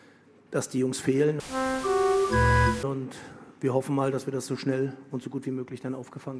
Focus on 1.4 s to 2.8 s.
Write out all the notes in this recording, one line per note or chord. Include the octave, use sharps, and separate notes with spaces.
C4
F#4 G4
D2 A#2 B4 G#6